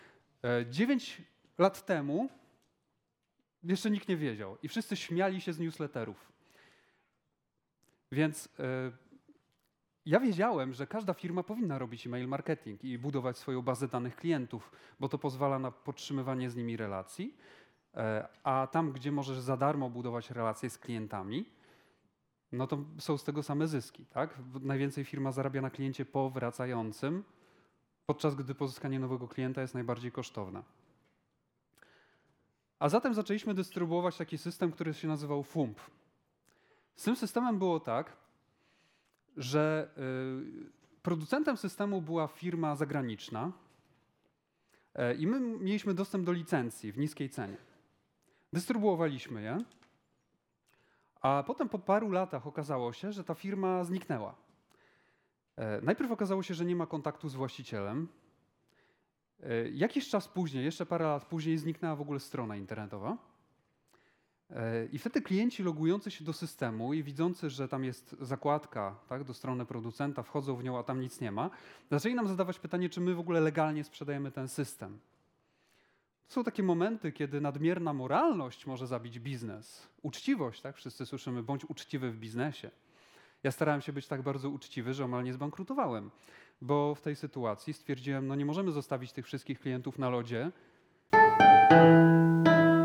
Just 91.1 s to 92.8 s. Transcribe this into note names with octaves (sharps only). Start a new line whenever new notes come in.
A4
G5
E3
E4